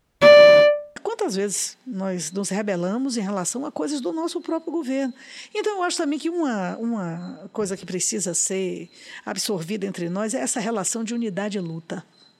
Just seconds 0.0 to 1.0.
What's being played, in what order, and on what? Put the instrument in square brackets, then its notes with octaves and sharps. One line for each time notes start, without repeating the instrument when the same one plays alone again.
[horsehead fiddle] D5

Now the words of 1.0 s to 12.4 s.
Quantas vezes nós nos rebelamos em relação a coisas do nosso próprio governo? Então, eu acho também que uma, uma coisa que precisa ser absorvida entre nós é essa relação de unidade e luta.